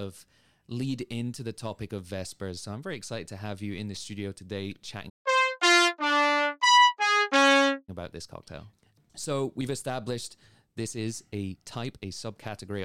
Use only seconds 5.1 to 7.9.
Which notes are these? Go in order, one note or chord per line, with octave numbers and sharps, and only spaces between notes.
C5
F4
D4
B5
G#4
C#4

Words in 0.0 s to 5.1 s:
of lead into the topic of vespers so I'm very excited to have you in the studio today chatting